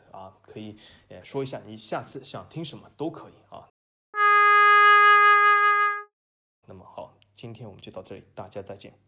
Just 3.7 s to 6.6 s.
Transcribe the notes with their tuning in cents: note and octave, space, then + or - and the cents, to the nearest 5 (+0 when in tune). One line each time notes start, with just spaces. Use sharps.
G#4 -10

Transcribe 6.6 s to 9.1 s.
那么好，今天我们就到这里，大家再见。